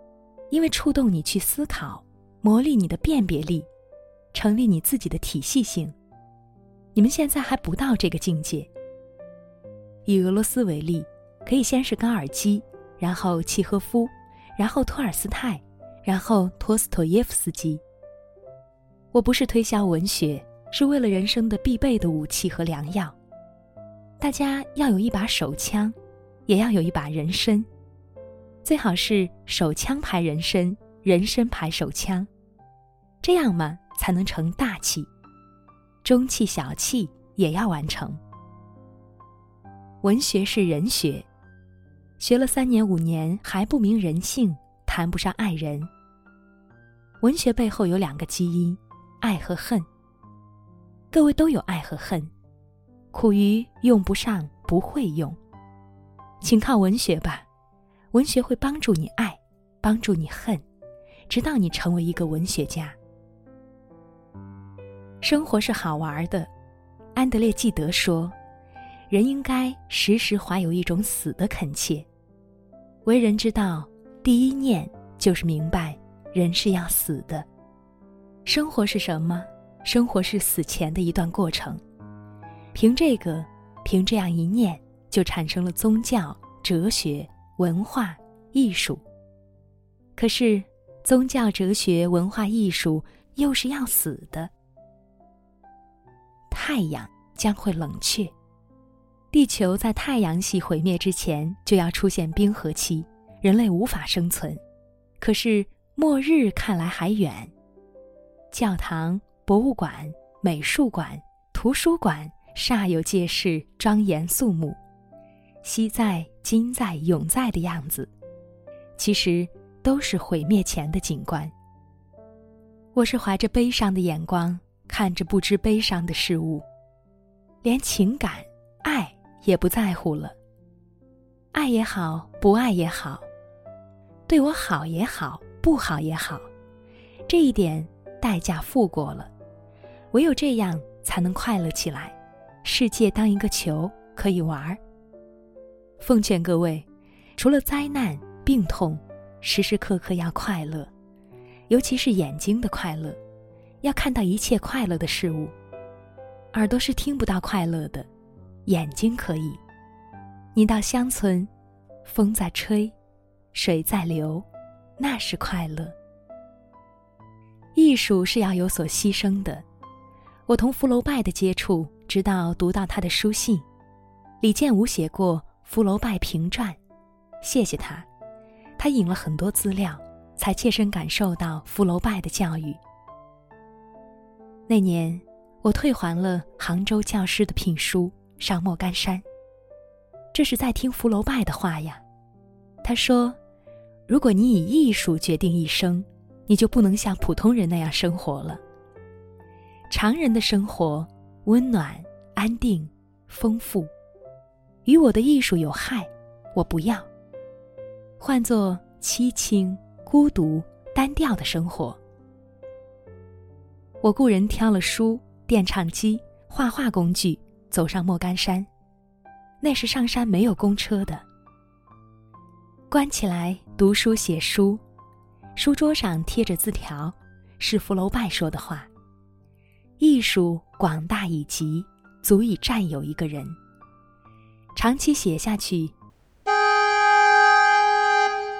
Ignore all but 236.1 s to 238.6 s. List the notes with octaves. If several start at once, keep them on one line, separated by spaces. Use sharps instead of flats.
G#4 G5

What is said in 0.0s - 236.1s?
因为触动你去思考，磨砺你的辨别力，成立你自己的体系性。你们现在还不到这个境界。以俄罗斯为例，可以先是高尔基，然后契诃夫，然后托尔斯泰。然后托斯托耶夫斯基。我不是推销文学，是为了人生的必备的武器和良药。大家要有一把手枪，也要有一把人参，最好是手枪排人参，人参排手枪，这样嘛才能成大器。中气小气也要完成。文学是人学，学了三年五年还不明人性。谈不上爱人。文学背后有两个基因，爱和恨。各位都有爱和恨，苦于用不上，不会用，请靠文学吧。文学会帮助你爱，帮助你恨，直到你成为一个文学家。生活是好玩的，安德烈·纪德说：“人应该时时怀有一种死的恳切。”为人之道。第一念就是明白，人是要死的。生活是什么？生活是死前的一段过程。凭这个，凭这样一念，就产生了宗教、哲学、文化、艺术。可是，宗教、哲学、文化、艺术又是要死的。太阳将会冷却，地球在太阳系毁灭之前就要出现冰河期。人类无法生存，可是末日看来还远。教堂、博物馆、美术馆、图书馆煞有介事、庄严肃穆，昔在、今在、永在的样子，其实都是毁灭前的景观。我是怀着悲伤的眼光看着不知悲伤的事物，连情感、爱也不在乎了。爱也好，不爱也好。对我好也好，不好也好，这一点代价付过了，唯有这样才能快乐起来。世界当一个球可以玩儿。奉劝各位，除了灾难、病痛，时时刻刻要快乐，尤其是眼睛的快乐，要看到一切快乐的事物。耳朵是听不到快乐的，眼睛可以。你到乡村，风在吹。水在流，那是快乐。艺术是要有所牺牲的。我同福楼拜的接触，直到读到他的书信。李建武写过《福楼拜评传》，谢谢他，他引了很多资料，才切身感受到福楼拜的教育。那年，我退还了杭州教师的聘书，上莫干山。这是在听福楼拜的话呀，他说。如果你以艺术决定一生，你就不能像普通人那样生活了。常人的生活温暖、安定、丰富，与我的艺术有害，我不要。换作凄清、孤独、单调的生活。我雇人挑了书、电唱机、画画工具，走上莫干山。那时上山没有公车的。关起来读书写书，书桌上贴着字条，是福楼拜说的话：“艺术广大以及，足以占有一个人。”长期写下去，